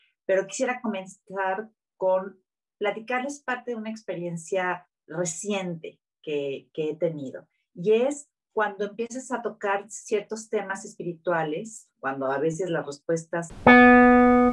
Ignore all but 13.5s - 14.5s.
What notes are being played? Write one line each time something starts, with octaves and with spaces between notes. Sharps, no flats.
B3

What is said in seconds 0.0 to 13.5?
pero quisiera comenzar con platicarles parte de una experiencia reciente que, he tenido. Y es cuando empiezas a tocar ciertos temas espirituales, cuando a veces las respuestas